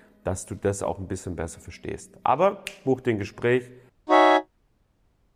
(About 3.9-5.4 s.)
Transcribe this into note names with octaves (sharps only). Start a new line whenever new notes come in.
D#4 F#4 C#5 E5 G#5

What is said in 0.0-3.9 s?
dass du das auch ein bisschen besser verstehst. Aber buch den Gespräch,